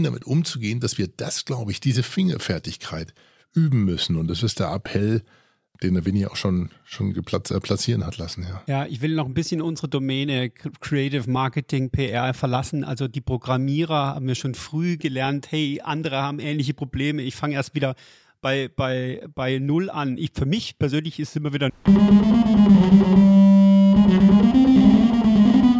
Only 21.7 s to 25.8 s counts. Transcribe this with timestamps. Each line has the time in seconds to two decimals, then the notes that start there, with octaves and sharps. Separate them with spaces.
21.88 G3
21.98 G#3
22.11 G#3
22.23 A3
22.34 A#3
22.46 A3
22.57 G#3
22.69 G3
22.74 F3
22.80 F#3
22.91 G3
23.03 F#3
23.16 G3
23.96 G#3
24.08 F#3
24.20 G3
24.31 G#3
24.43 A#3
24.54 C4
24.67 C4
24.76 G3
24.84 G#3
24.93 A3
25.01 A#3
25.13 A#3
25.24 A3
25.35 G#3
25.45 B3
25.54 C4
25.63 B3